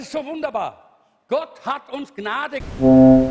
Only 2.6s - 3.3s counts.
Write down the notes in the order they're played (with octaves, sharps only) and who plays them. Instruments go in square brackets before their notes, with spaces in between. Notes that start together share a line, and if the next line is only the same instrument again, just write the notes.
[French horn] C3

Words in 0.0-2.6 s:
ist so wunderbar. Gott hat uns Gnade